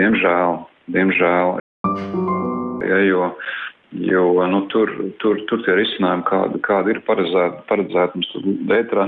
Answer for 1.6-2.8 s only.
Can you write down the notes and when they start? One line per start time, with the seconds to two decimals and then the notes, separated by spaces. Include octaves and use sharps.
1.84 G2 D6
2.13 F#3
2.28 C6
2.42 B3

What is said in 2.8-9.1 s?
ja, jo Jo nu, tur, tur, tur tie risinājumi, kādi, kādi ir paredzēti, paredzēti mums tur ētrā,